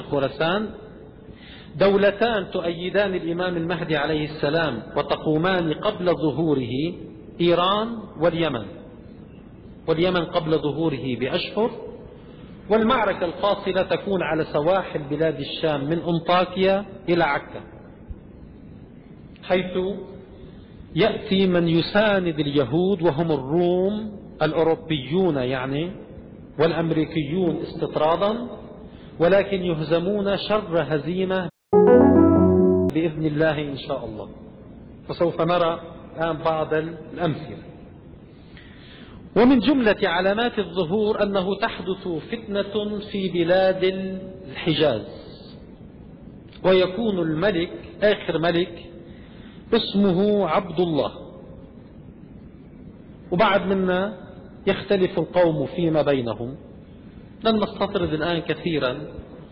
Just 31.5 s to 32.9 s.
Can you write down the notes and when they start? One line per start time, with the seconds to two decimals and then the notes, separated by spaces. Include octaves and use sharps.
31.73 F#3 G#4
31.87 B3
31.93 F#2
32.01 C#4
32.15 F#2 E4
32.36 F#3
32.58 F#2